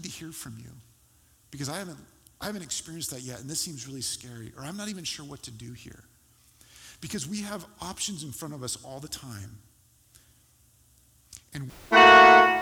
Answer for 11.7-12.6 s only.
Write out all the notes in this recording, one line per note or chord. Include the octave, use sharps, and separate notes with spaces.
A3 A#3 E4 F#4 F#5